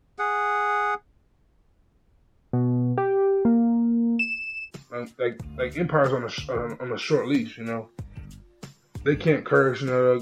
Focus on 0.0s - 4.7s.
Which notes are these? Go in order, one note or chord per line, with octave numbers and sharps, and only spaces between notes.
G#4 F#5
B2
G4
A#3
E7